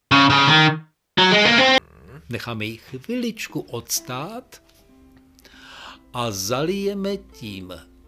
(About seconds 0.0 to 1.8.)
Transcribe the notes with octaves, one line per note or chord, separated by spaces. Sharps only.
C#3
C#3
D#3
F#3
G#3
A#3
C4